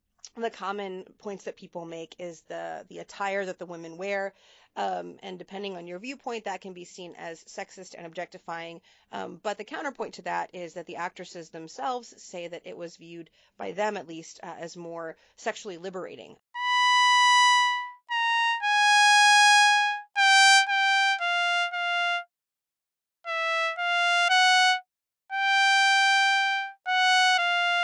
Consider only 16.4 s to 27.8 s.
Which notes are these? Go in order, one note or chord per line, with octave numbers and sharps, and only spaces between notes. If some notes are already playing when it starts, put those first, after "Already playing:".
B5
A#5
G#5
G5
G5
F5
F5
E5
F5
F#5
G5
F#5
F5